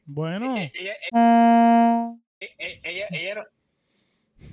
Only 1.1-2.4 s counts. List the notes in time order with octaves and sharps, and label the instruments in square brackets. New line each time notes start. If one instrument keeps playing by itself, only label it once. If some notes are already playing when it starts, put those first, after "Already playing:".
[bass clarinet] A#3